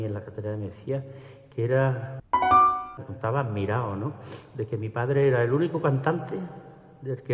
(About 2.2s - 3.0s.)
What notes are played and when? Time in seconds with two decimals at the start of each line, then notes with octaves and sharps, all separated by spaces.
2.33 B5
2.42 F#5
2.51 D6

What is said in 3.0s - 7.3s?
me contaba admirado, ¿no? De que mi padre era el único cantante del que